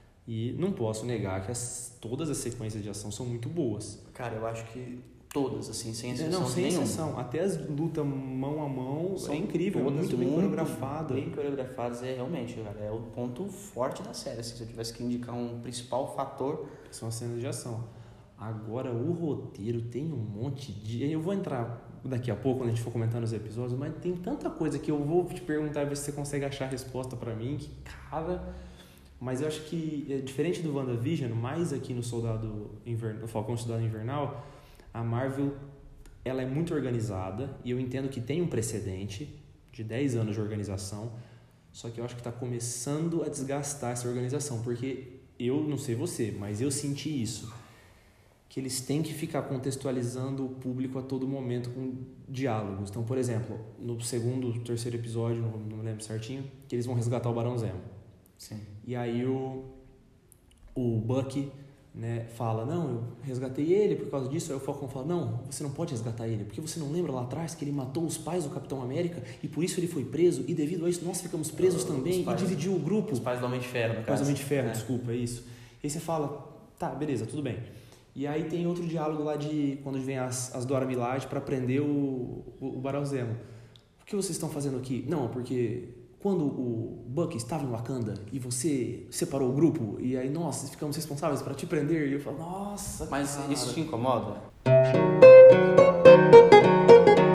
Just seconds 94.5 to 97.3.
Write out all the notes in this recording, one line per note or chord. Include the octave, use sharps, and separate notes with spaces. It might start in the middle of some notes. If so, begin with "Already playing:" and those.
C3
D#3 F#3
C3 C5
D#3 F#3
F2 C#5
D#3 F#3 C5
F2 A#4
G#4
D#3 F#3
F2 A#4
G#4
D#3 F#3